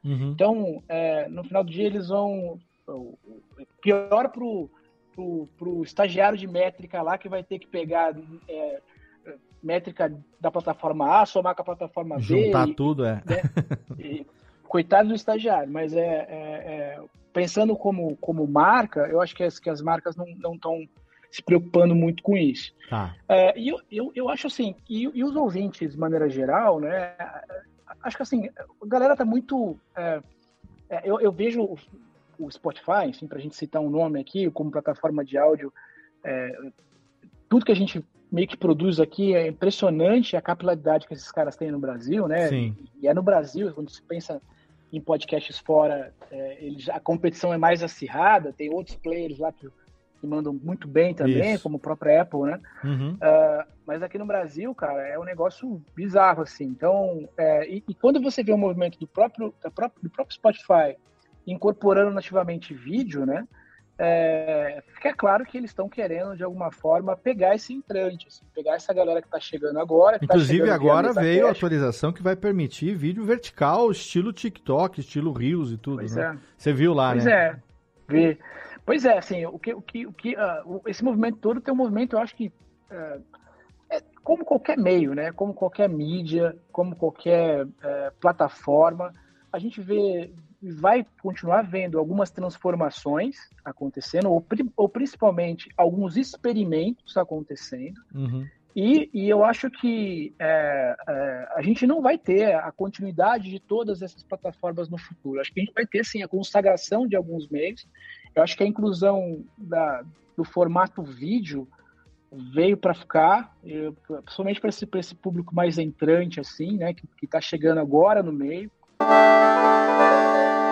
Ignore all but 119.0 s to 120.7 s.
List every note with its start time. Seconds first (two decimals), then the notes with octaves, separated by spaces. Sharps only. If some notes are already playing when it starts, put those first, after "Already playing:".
Already playing: A3 D4 G4
119.10 E5
119.41 A4
119.55 B4
119.63 A4
119.87 B4
119.99 D5
120.10 C#5
120.33 D5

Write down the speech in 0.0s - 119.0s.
Uhum. Então, é, no final do dia, eles vão. Pior para o estagiário de métrica lá que vai ter que pegar é, métrica da plataforma A, somar com a plataforma B. Juntar tudo, é. Né? E, coitado do estagiário, mas é, é, é, pensando como, como marca, eu acho que as, que as marcas não estão se preocupando muito com isso. Tá. É, e eu, eu, eu acho assim, e, e, os ouvintes, de maneira geral, né, acho que assim, a galera tá muito. É, é, eu, eu vejo o, o Spotify, para a gente citar um nome aqui, como plataforma de áudio, é, tudo que a gente meio que produz aqui é impressionante a capilaridade que esses caras têm no Brasil, né? Sim. E é no Brasil, quando se pensa em podcasts fora, é, eles, a competição é mais acirrada, tem outros players lá que, que mandam muito bem também, Isso. como o próprio Apple, né? Uhum. Uh, mas aqui no Brasil, cara, é um negócio bizarro, assim. Então, é, e, e, quando você vê o movimento do próprio, própria, do próprio Spotify incorporando nativamente vídeo, né? É, fica claro que eles estão querendo, de alguma forma, pegar esse entrante, assim, pegar essa galera que está chegando agora. Tá Inclusive, tá agora veio a atualização que vai permitir vídeo vertical, estilo TikTok, estilo Reels e tudo. Pois né? é. Você viu lá, pois né? Pois é. Pois é, assim, o que, o que, o que uh, esse movimento todo tem um movimento, eu acho que. Uh, é como qualquer meio, né? Como qualquer mídia, como qualquer uh, plataforma, a gente vê vai continuar vendo algumas transformações acontecendo, ou, ou principalmente alguns experimentos acontecendo. Uhum. E, e, eu acho que é, é, a gente não vai ter a continuidade de todas essas plataformas no futuro. Acho que a gente vai ter, sim, a consagração de alguns meios. Eu acho que a inclusão da, do formato vídeo veio para ficar, eu, principalmente para esse, esse público mais entrante, assim, né, que está chegando agora no meio